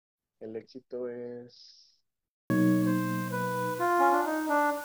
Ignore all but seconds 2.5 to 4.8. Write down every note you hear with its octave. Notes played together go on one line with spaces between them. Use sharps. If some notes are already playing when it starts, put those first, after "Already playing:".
Already playing: B2 F#3 A#3 D#4 C#5
C5
B4
F4
C#4
D4
D#4
D4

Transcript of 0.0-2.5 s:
El éxito es